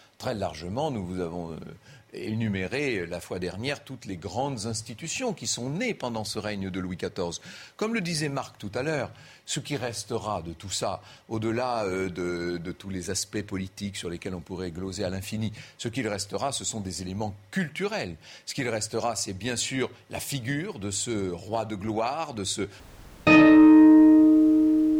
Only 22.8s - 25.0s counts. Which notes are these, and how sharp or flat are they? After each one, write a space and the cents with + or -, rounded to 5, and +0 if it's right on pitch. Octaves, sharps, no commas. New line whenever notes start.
D#4 +0 A4 +0 D#5 +0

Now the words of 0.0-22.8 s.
très largement. Nous vous avons énuméré la fois dernière toutes les grandes institutions qui sont nées pendant ce règne de Louis XIV. Comme le disait Marc tout à l'heure, ce qui restera de tout ça, au-delà euh, de, tous les aspects politiques sur lesquels on pourrait gloser à l'infini, ce qu'il restera, ce sont des éléments culturels. Ce qu'il restera, c'est bien sûr la figure de ce roi de gloire, de ce,